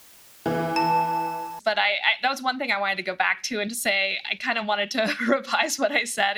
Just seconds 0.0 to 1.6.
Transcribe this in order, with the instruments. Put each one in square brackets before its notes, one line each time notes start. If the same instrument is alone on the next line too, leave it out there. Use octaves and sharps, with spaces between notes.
[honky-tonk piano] E3
[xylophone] A5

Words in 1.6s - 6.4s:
but I, I, that was one thing I wanted to go back to and to say I kind of wanted to revise what I said.